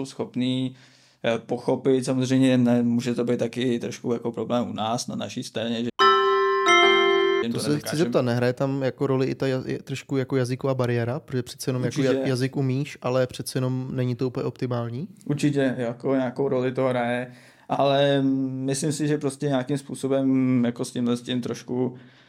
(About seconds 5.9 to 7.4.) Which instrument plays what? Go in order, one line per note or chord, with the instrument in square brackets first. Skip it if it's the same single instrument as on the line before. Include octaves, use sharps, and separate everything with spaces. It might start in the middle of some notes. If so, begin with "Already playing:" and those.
[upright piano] G4 [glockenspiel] C6 E6 A6
[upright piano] F4 [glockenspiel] E6 A6 C7 G7
[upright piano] G4